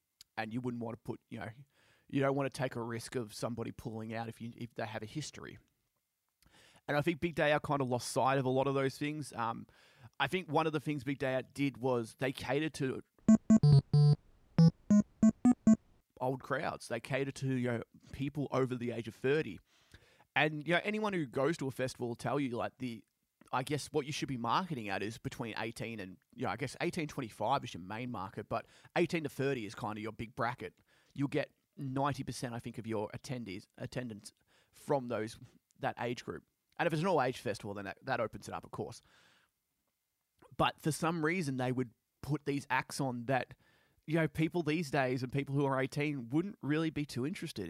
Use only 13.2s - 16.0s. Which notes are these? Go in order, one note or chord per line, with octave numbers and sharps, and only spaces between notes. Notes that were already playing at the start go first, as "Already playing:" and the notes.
A3
A3
D3
C#3
D3
E3
G#3
A3
B3
A3